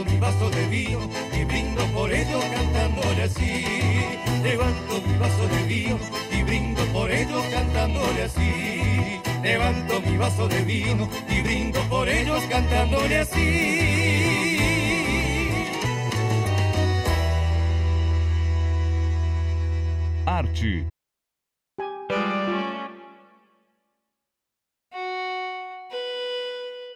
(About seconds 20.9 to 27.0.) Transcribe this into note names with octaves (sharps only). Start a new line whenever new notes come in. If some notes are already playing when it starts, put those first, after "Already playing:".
G4 G#5
F3 G3 G#3 B4 D5
A3 C#4 F4
F#4
B4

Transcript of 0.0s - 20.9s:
mi vaso de vino y brindo por ellos cantándole así. Levanto mi vaso de vino y brindo por ellos cantándole así. Levanto mi vaso de vino y brindo por ellos cantándole así. Arte,